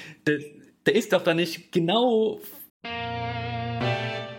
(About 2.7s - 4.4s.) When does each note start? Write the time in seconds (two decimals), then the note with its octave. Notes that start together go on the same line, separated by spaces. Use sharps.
2.85 F2 A#2 A#3
3.81 B2 A3 G4 D5